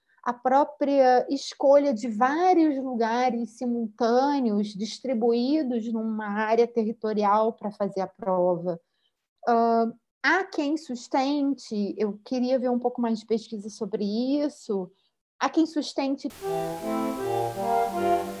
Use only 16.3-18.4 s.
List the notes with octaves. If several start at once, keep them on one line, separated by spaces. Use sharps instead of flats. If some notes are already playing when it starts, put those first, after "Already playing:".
E3 G4
A3 C4 E4
A#2 G4
G3 A#3
G2 F4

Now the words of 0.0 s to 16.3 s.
a própria escolha de vários lugares simultâneos distribuídos numa área territorial para fazer a prova. Uh, há quem sustente, eu queria ver um pouco mais de pesquisa sobre isso, há quem sustente